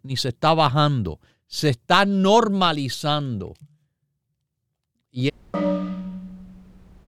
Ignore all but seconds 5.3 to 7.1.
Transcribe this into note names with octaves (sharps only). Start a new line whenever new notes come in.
F#3 G3 D4